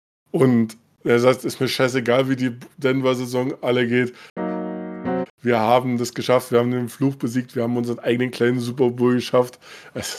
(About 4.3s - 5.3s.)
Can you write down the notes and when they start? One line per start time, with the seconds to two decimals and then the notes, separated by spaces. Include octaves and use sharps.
4.37 F#3 A#3 D#4
5.04 C3 F#3 C4 F#4